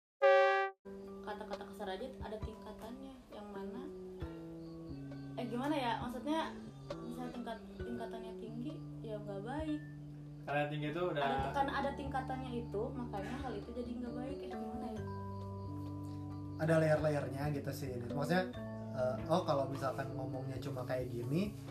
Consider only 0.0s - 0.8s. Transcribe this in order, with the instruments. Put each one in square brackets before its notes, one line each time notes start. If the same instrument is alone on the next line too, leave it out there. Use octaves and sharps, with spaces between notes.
[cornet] G4 [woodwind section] C#5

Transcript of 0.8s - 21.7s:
kata-kata kasar aja ada tingkatannya yang mana eh gimana ya maksudnya misalnya tingkat tingkatannya tinggi ya nggak baik Karena tinggi itu udah ada karena ada tingkatannya itu makanya hal itu jadi nggak baik eh gimana ya ada layer-layernya gitu sih maksudnya eh, oh kalau misalkan ngomongnya cuma kayak gini